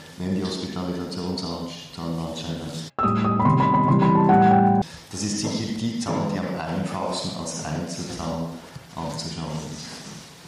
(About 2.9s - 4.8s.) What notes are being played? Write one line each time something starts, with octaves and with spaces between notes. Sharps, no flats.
E6
A2 G3 D#6
D#6
B5
C3 D#3 G3 C6
B5
B5
C3 E3 G3 C6
B5
A5
A2 G3 F#5
G5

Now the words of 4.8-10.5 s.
das ist sicher die Zahl, die am einfachsten als Einzelzahl anzuschauen ist.